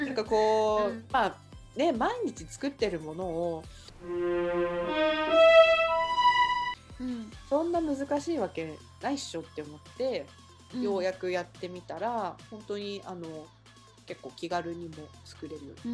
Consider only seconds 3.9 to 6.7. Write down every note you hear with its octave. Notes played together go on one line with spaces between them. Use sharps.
F3
D#4
E5
B5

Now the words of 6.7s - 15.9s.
嗯そんな難しいわけないっしょって思って、嗯，ようやくやってみたら本当にあの結構気軽にも作れるように。